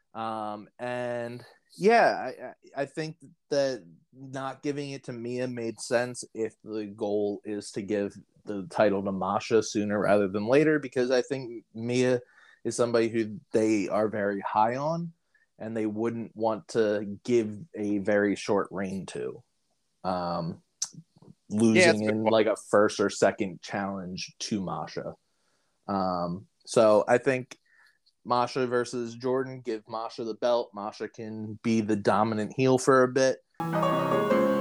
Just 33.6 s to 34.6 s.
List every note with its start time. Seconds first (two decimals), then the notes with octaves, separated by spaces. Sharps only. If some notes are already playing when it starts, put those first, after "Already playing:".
Already playing: E3 G#5
33.73 C2 D#5
33.82 C#5
33.92 C3
33.99 D#5
34.11 G#3 C#5
34.30 C#2 C5